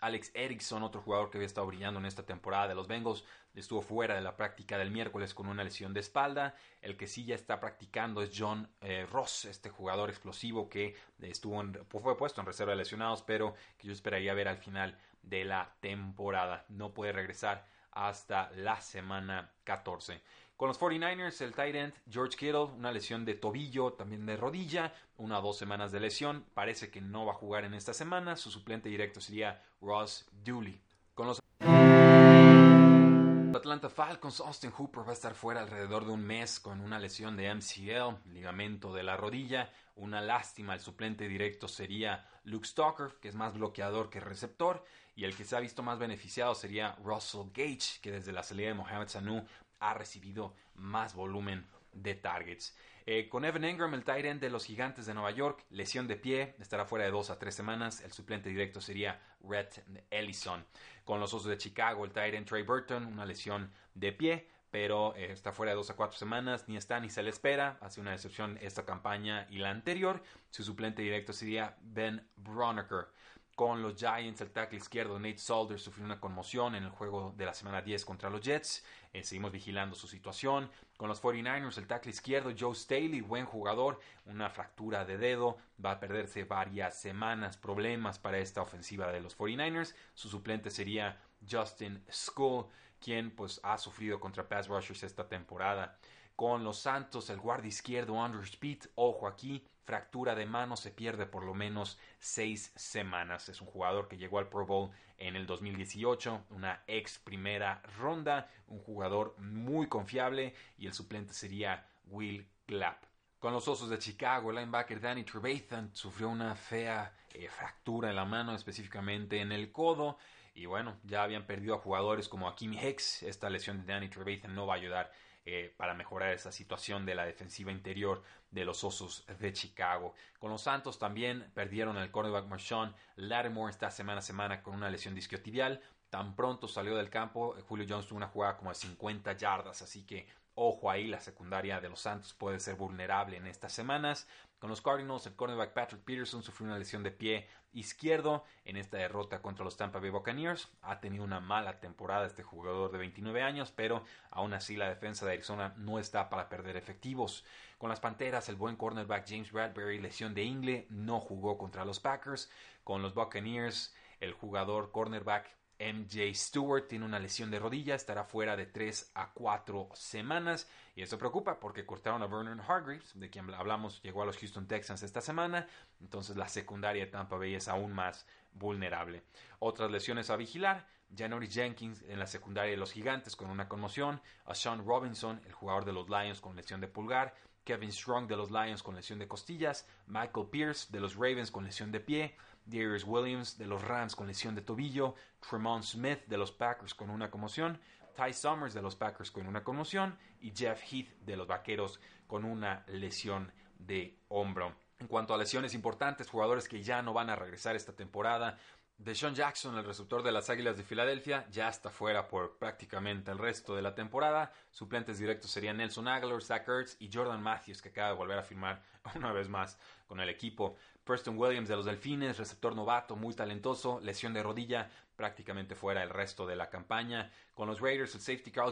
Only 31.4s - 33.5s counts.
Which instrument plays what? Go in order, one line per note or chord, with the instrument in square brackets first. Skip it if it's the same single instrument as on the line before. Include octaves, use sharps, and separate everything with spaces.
[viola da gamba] C3 E3